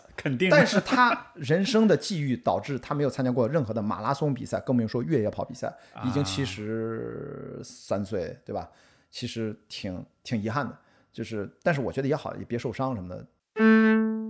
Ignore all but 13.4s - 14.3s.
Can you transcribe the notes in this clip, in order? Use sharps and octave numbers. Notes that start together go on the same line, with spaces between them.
A3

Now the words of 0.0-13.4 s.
肯定，但是他人生的际遇导致他没有参加过任何的马拉松比赛，更不用说越野跑比赛，已经七十三岁，对吧？其实挺挺遗憾的，就是，但是我觉得也好，也别受伤什么的。